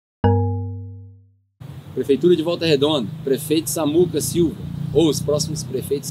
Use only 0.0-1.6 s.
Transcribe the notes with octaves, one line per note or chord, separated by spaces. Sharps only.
G2 B3 A#4 G#5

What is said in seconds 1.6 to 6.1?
Prefeitura de Volta Redonda, prefeito Samuca Silva, ou os próximos prefeitos